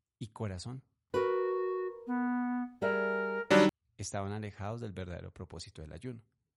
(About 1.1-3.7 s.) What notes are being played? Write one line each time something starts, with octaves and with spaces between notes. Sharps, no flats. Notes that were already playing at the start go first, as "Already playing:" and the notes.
F#4 A#4 B4
B3
G3 G#4 A#4 E5
D#3 F#3 G3 D4